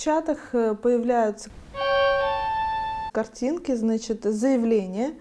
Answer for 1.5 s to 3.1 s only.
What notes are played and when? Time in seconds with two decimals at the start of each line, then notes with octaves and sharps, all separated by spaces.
1.74 C#5 G5
2.22 A5